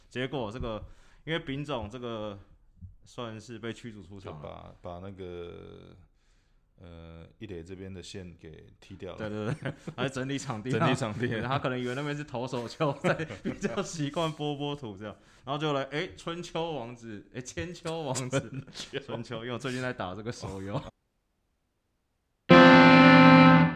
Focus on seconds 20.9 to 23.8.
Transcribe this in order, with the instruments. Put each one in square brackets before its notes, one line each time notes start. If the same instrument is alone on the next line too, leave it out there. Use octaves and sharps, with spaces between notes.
[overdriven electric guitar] E2 D4 [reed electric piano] F3 [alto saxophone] C4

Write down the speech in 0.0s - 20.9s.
结果这个因为丙总这个算是被驱逐出场了，把把那个呃一垒这边的线给踢掉了，对对对， 还整理场地，整理场地他可能以为那边是投手球，在比较习惯波波土这样，然后就来哎、春秋王子，哎、千秋王子，春秋，因为我最近在打这个手游，